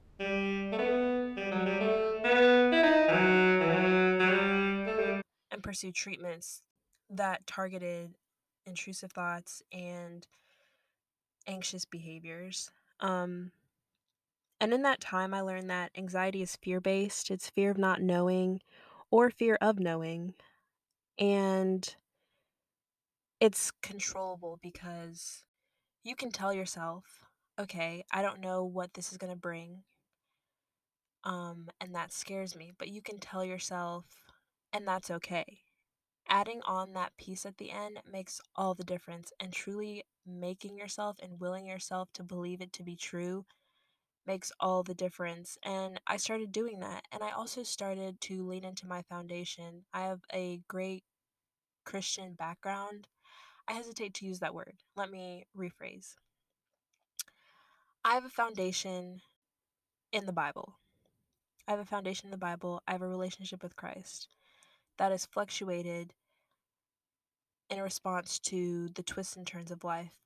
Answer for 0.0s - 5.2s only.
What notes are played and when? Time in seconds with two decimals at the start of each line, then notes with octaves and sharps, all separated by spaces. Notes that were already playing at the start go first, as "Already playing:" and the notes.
0.20 G3
0.72 A3
0.78 B3
1.37 G3
1.52 F#3
1.66 G3
1.80 A3
2.24 B3
2.72 E4
2.83 D#4
3.08 E3
3.12 F#3
3.60 E3
3.70 F#3
4.20 F#3
4.29 G3
4.87 A3
4.99 G3